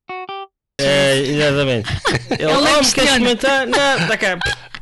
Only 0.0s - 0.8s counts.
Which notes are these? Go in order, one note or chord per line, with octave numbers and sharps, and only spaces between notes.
F#4
G4